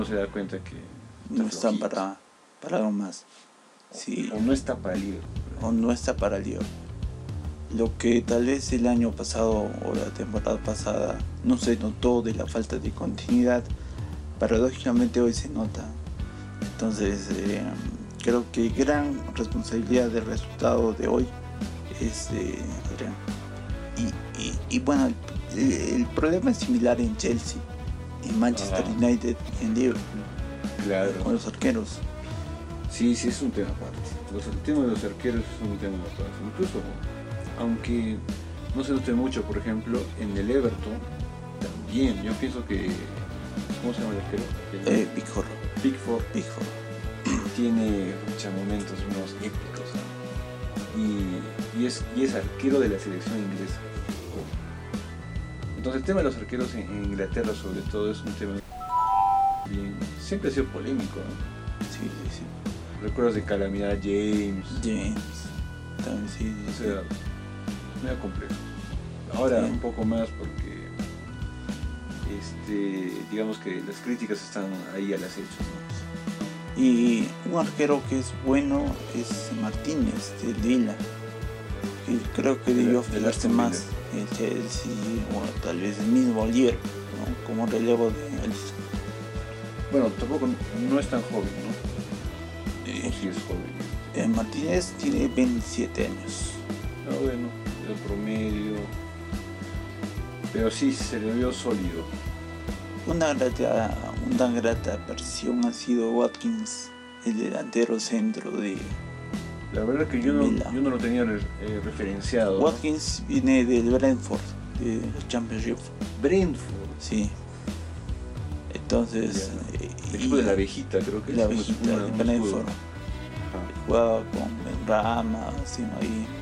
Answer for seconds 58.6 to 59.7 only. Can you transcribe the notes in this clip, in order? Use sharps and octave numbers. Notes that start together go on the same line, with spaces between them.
F#5
E6
B5
A5
G5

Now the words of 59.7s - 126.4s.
bien... siempre ha sido polémico. ¿no? Sí, sí, sí. Recuerdas de Calamidad James, James. También sí, o sí, sea, medio complejo. Ahora Sí. un poco más porque este, digamos que las críticas están ahí al acecho. ¿no? Y un arquero que es bueno es Martínez de Lila. Que creo que debió Aston más el Chelsea o tal vez el mismo ¿no? como relevo de Alisson. Bueno, tampoco no es tan joven, ¿no? Eh, sí es joven. eh, Martínez tiene 27 años. Ah, bueno, el promedio. Pero sí, se le vio sólido. Una una grata aparición ha sido Watkins, el delantero centro de La verdad que yo no, yo no lo tenía eh, referenciado. ¿no? Watkins viene del Brentford, de Championship. Brentford. Sí. Entonces, eh, El y equipo de la abejita, creo que la es un- abejita de Brentford. Ajá. jugaba con Rama, haciendo ahí